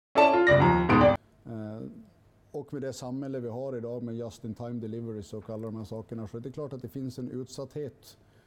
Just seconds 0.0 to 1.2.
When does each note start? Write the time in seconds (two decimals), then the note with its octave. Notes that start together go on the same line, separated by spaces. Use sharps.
0.15 C#4 E4 A4 D5 A5
0.33 F4
0.47 G1 C#2 D5 A#6
0.60 D#2 F3 A#5
0.89 D#1 G#2 B3 C6 D#6 D7
1.01 G#1 D5 G5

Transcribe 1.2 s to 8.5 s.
Eh, och med det samhälle vi har idag med just in time deliveries och alla de här sakerna så det är klart att det finns en utsatthet.